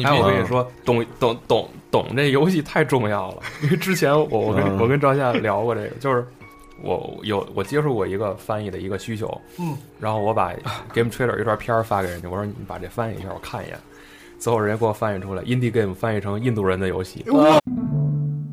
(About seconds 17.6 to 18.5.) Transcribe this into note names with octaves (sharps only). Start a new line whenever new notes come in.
B3
A3
D3